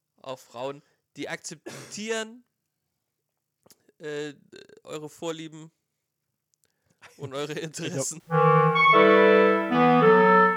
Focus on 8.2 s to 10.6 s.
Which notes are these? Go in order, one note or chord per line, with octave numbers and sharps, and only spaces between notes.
D#3 E3
C#6
G3 E4 A4 B4 E5
E3 B3
F#3 A4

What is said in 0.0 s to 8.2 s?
auch Frauen, die akzeptieren äh, eure Vorlieben und eure Ich glaub, Interessen.